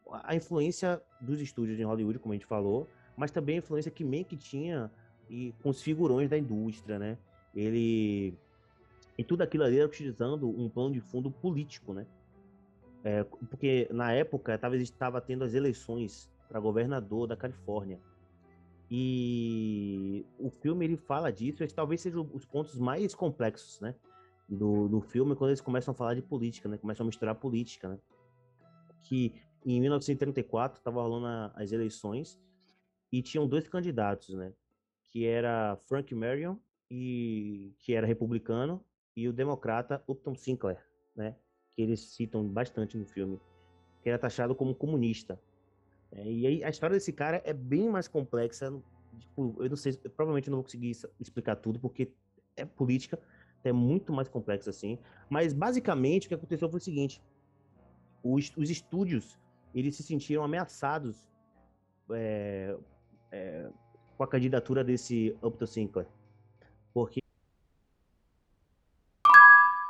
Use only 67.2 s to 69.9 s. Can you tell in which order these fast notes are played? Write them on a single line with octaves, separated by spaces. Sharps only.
D6 B5 G#6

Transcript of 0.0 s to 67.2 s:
a influência dos estúdios em Hollywood, como a gente falou, mas também a influência que Mank tinha e com os figurões da indústria, né? Ele. E tudo aquilo ali era utilizando um plano de fundo político, né? É, porque na época talvez estava tendo as eleições para governador da Califórnia. E o filme ele fala disso, esse talvez seja os pontos mais complexos, né? Do, do filme, quando eles começam a falar de política, né? Começam a misturar política, né? que em 1934 estava rolando as eleições e tinham dois candidatos, né? Que era Frank Marion, e, que era republicano, e o democrata Upton Sinclair, né? Que eles citam bastante no filme, que era taxado como comunista. É, e aí a história desse cara é bem mais complexa. Tipo, eu não sei, eu provavelmente não vou conseguir explicar tudo, porque é política, é muito mais complexa assim. Mas basicamente o que aconteceu foi o seguinte: os, os estúdios eles se sentiram ameaçados é, é, com a candidatura desse Upton Sinclair, porque